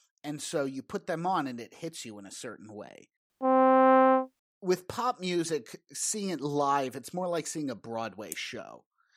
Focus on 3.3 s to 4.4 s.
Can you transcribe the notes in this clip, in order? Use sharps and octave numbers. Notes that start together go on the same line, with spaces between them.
C4